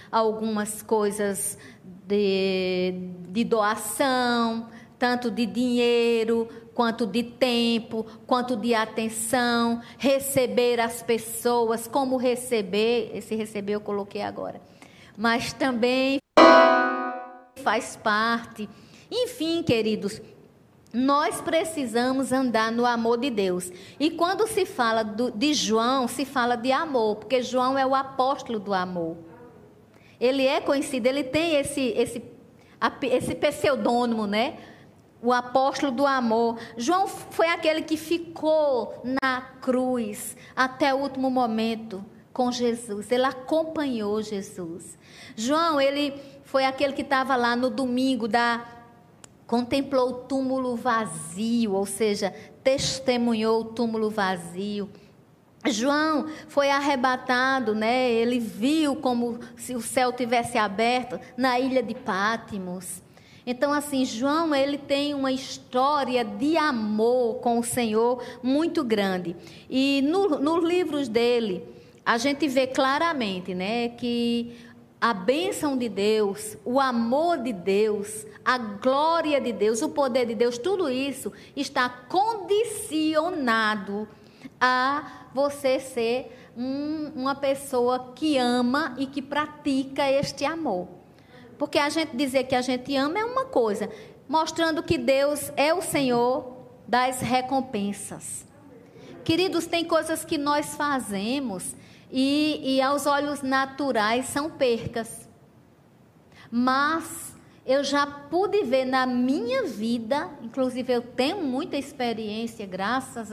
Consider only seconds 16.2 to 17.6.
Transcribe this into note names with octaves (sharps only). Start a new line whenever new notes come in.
B3 C4 E4 F#4 E5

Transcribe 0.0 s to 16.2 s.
algumas coisas de, de doação, tanto de dinheiro, quanto de tempo, quanto de atenção, receber as pessoas, como receber, esse receber eu coloquei agora. Mas também